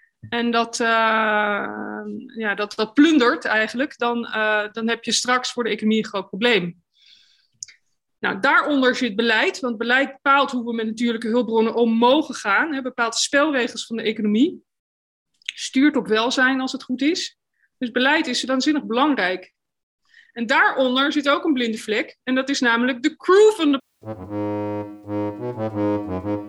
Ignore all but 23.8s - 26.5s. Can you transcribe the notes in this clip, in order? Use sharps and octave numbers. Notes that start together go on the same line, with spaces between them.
A2
F#2
G#2
G#2
B2
A2
G#2
F#2
G#2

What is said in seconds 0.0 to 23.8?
en dat, uh, ja, dat, dat plundert eigenlijk, dan, dan heb je straks voor de economie een groot probleem. Nou, daaronder zit beleid, want beleid bepaalt hoe we met natuurlijke hulpbronnen om mogen gaan, hè, bepaalt spelregels van de economie, stuurt op welzijn als het goed is. Dus beleid is waanzinnig belangrijk. En daaronder zit ook een blinde vlek, en dat is namelijk de crew van de